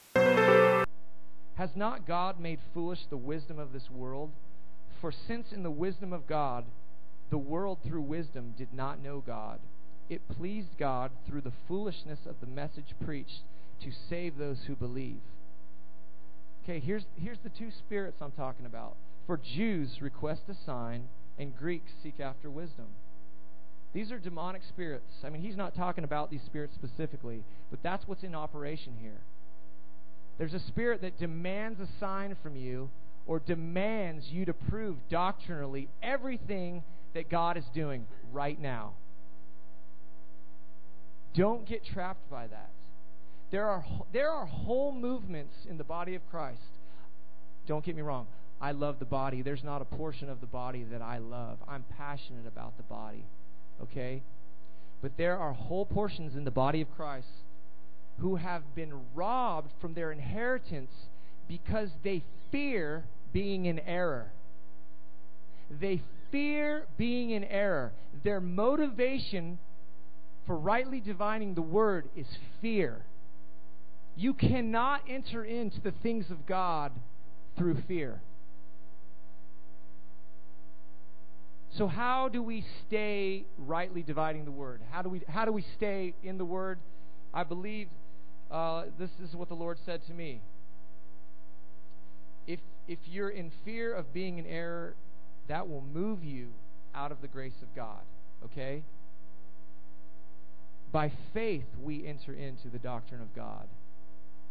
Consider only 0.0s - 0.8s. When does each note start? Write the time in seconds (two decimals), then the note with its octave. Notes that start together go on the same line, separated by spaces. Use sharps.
0.16 B2 F#3 C5
0.26 B4
0.37 A4
0.48 G4 B4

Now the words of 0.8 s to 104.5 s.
Has not God made foolish the wisdom of this world? For since in the wisdom of God, the world through wisdom did not know God, it pleased God through the foolishness of the message preached to save those who believe. Okay, here's, here's the two spirits I'm talking about. For Jews, request a sign, and Greeks seek after wisdom. These are demonic spirits. I mean, he's not talking about these spirits specifically, but that's what's in operation here. There's a spirit that demands a sign from you or demands you to prove doctrinally everything that God is doing right now. Don't get trapped by that. There are, there are whole movements in the body of Christ. Don't get me wrong. I love the body. There's not a portion of the body that I love. I'm passionate about the body. Okay? But there are whole portions in the body of Christ who have been robbed from their inheritance because they fear being in error. They fear being in error. Their motivation for rightly divining the word is fear. You cannot enter into the things of God through fear. So how do we stay rightly dividing the word? How do we how do we stay in the word? I believe uh, this is what the Lord said to me. If if you're in fear of being in error, that will move you out of the grace of God. Okay? By faith we enter into the doctrine of God.